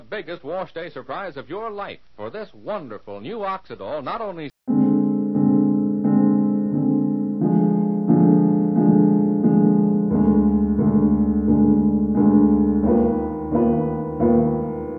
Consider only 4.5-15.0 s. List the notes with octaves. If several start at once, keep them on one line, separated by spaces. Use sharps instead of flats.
D3 G#3 C4
D3 G#3 C4
D3 G#3 C4
D3 G#3 C4
D3 F3 G#3
D3 F3 G#3
D3 F3 G#3
D3 F3 G#3
D2 D3 G#3
D2 D3 G#3
D2 D3 G#3
D2 D3 G#3
D#2 D#3 B3 F4 B4
D#2 D#3 B3 F4 B4
D#2 D#3 B3 F4 B4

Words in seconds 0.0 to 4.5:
biggest wash day surprise of your life. For this wonderful new Oxidol not only